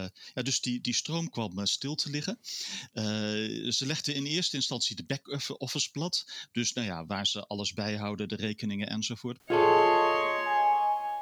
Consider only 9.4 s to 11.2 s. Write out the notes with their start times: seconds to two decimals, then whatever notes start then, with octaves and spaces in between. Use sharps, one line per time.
9.50 F4 G#4 A4 C#5 D#5 C6
10.46 G#5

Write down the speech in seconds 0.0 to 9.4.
ja, dus die, die stroom kwam stil te liggen. ze legden in eerste instantie de back-office plat. Dus nou ja, waar ze alles bijhouden, de rekeningen enzovoort.